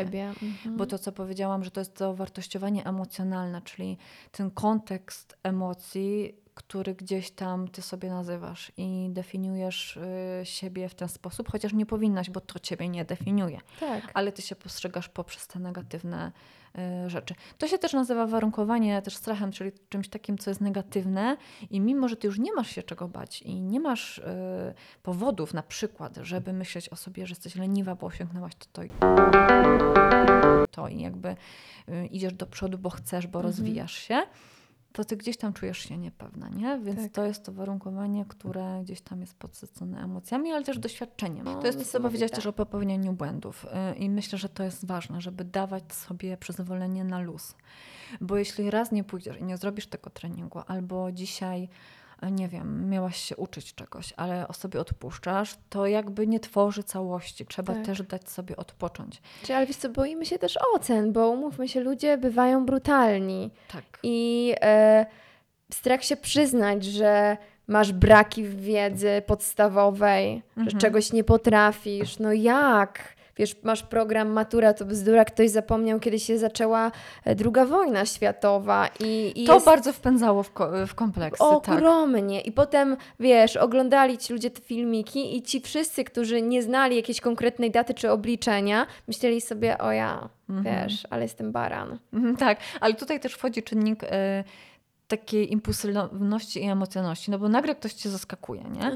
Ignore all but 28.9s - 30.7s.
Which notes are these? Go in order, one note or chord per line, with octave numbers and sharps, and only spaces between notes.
F#2
G3
G3
B3
D3
D3
G3
B3
G3
D3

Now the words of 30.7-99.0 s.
to i jakby y, idziesz do przodu, bo chcesz, bo Mhm. rozwijasz się, to ty gdzieś tam czujesz się niepewna, nie? Więc Tak. to jest to warunkowanie, które gdzieś tam jest podsycone emocjami, ale też doświadczeniem. No, to jest to, co powiedziałaś też o popełnianiu błędów y, i myślę, że to jest ważne, żeby dawać sobie przyzwolenie na luz. Bo jeśli raz nie pójdziesz i nie zrobisz tego treningu, albo dzisiaj nie wiem, miałaś się uczyć czegoś, ale o sobie odpuszczasz, to jakby nie tworzy całości. Trzeba Tak. też dać sobie odpocząć. Czy, ale wiesz co, boimy się też ocen, bo umówmy się, ludzie bywają brutalni. Tak. I e, strach się przyznać, że masz braki w wiedzy podstawowej, że Mhm. czegoś nie potrafisz. No jak? Wiesz, masz program Matura to bzdura, ktoś zapomniał, kiedy się zaczęła e, druga wojna światowa i, i To jest bardzo wpędzało w, ko- w kompleksy. tak. ogromnie. I potem, wiesz, oglądali ci ludzie te filmiki i ci wszyscy, którzy nie znali jakiejś konkretnej daty czy obliczenia, myśleli sobie, o ja, wiesz, ale jestem baran. Mhm, Tak, ale tutaj też wchodzi czynnik e, takiej impulsywności i emocjonalności, no bo nagle ktoś cię zaskakuje, nie?